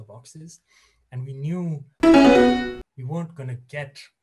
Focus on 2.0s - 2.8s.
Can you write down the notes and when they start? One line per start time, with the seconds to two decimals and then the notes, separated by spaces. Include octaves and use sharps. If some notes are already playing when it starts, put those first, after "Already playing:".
2.03 E4
2.14 C#4
2.24 B3
2.35 F#4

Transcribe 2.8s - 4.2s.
we weren't going to get